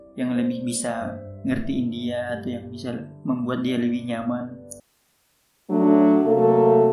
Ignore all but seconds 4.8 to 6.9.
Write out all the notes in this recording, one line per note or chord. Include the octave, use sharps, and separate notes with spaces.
F#3 A3 D4
C3 F#3 A3 A#3 A4